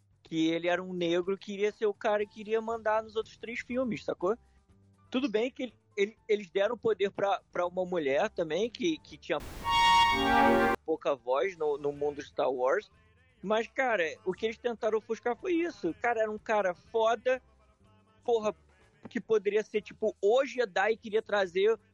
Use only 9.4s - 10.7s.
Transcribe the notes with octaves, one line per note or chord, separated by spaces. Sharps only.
A#5 C#6
A#3 C#4 G4
A#3 F4 G4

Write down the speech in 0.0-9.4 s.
que ele era um negro que iria ser o cara que iria mandar nos outros três filmes, sacou? Tudo bem que ele, ele, eles deram poder para uma mulher também, que, que tinha